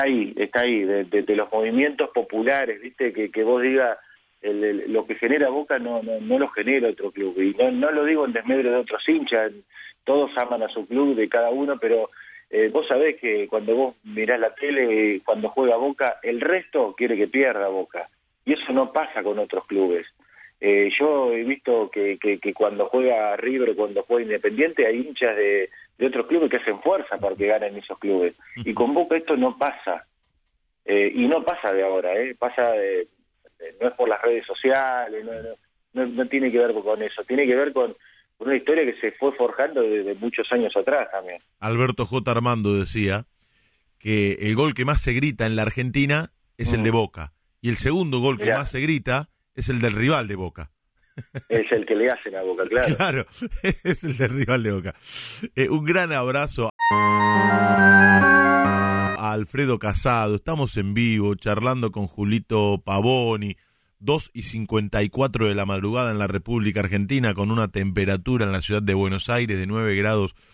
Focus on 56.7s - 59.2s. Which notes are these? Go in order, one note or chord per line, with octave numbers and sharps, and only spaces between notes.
A#5
G#2 C6
A#5
G3
F5
G2 G5
G#5
C#4 G5
F5
G2 D#5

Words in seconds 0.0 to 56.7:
ahí, está ahí, de, los movimientos populares, viste, que, que vos digas, lo que genera Boca no, no, no lo genera otro club, y no, no lo digo en desmedro de otros hinchas, todos aman a su club, de cada uno, pero eh, vos sabés que cuando vos mirás la tele, cuando juega Boca, el resto quiere que pierda Boca, y eso no pasa con otros clubes. Eh, yo he visto que, que, cuando juega River, cuando juega Independiente, hay hinchas de, de otros clubes que hacen fuerza para que ganen esos clubes. Y con Boca esto no pasa. Eh, y no pasa de ahora, ¿eh? Pasa de, no es por las redes sociales, no, no, tiene que ver con eso, tiene que ver con, una historia que se fue forjando desde muchos años atrás también. Alberto J. Armando decía que el gol que más se grita en la Argentina es el de Boca. Y el segundo gol que más se grita es el del rival de Boca. Es el que le hacen a Boca, claro. Claro, es el del rival de Boca. Eh, un gran abrazo